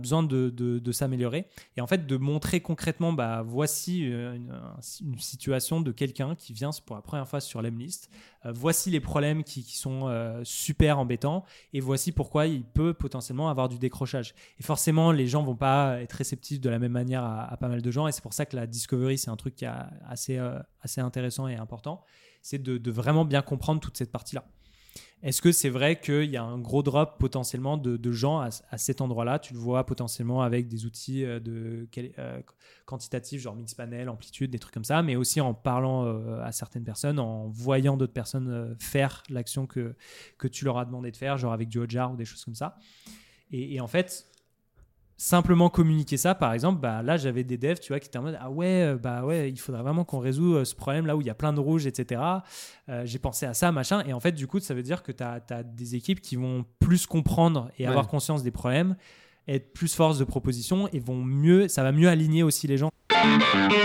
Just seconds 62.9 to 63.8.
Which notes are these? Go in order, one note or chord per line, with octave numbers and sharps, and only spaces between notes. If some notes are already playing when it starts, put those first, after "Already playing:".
A4 F5
D3 A3
C5 D5
G2
G#3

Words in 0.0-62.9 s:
besoin de, s'améliorer, et en fait de montrer concrètement, bah, voici euh, une, un- une situation de quelqu'un qui vient pour la première fois sur l'Emlist, euh, voici les problèmes qui, sont euh, super embêtants, et voici pourquoi il peut potentiellement avoir du décrochage. Et forcément, les gens vont pas être réceptifs de la même manière à, pas mal de gens. Et c'est pour ça que la discovery, c'est un truc qui est assez, euh, intéressant et important. C'est de, de vraiment bien comprendre toute cette partie-là. Est-ce que c'est vrai qu'il y a un gros drop potentiellement de, de gens à, à cet endroit-là? Tu le vois potentiellement avec des outils euh, de euh, quantitatifs, genre Mixpanel, Amplitude, des trucs comme ça, mais aussi en parlant euh, à certaines personnes, en voyant d'autres personnes euh, faire l'action que, que tu leur as demandé de faire, genre avec du Hotjar ou des choses comme ça. Et, et en fait, simplement communiquer ça, par exemple, bah, là j'avais des devs, tu vois, qui étaient en mode ah ouais, euh, bah ouais, il faudrait vraiment qu'on résout euh, ce problème là où il y a plein de rouge, etc. Euh, J'ai pensé à ça, machin. Et en fait, du coup, ça veut dire que tu as, des équipes qui vont plus comprendre et Ouais. avoir conscience des problèmes, être plus force de proposition et vont mieux, ça va mieux aligner aussi les gens